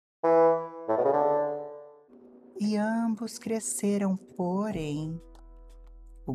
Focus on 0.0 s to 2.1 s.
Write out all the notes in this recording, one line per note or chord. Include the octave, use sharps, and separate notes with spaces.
E3
A2
B2
C#3
D3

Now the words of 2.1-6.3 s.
e ambos cresceram, porém, o